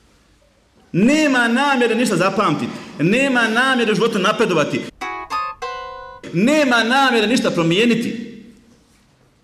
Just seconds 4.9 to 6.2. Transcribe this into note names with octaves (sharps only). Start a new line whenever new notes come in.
E4 F#4 G#4
C5 C#5 A5 D#6
B4 C5 F#5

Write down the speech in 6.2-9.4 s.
Nema namjere ništa promijeniti.